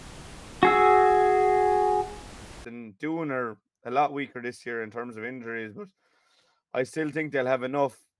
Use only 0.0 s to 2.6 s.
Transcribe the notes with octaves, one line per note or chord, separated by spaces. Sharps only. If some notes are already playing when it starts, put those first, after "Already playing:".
F#4 G#4 E6